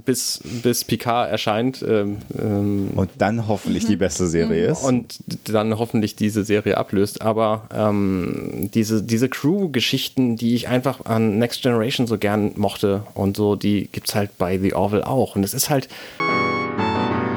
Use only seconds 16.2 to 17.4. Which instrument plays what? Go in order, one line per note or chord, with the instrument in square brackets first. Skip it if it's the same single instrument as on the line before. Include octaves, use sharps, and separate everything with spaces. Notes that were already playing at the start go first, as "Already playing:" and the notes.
Already playing: [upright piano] C#3 E3 [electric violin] C#6
[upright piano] G2 B2
[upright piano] F#2 A2 [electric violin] A5
[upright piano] G2 B2
G2 B2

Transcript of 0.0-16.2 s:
bis, bis Picard erscheint. Ähm, ähm, und dann hoffentlich die beste Serie ist. Und dann hoffentlich diese Serie ablöst. Aber ähm, diese, diese Crew-Geschichten, die ich einfach an Next Generation so gern mochte und so, die gibt's halt bei The Orville auch. Und es ist halt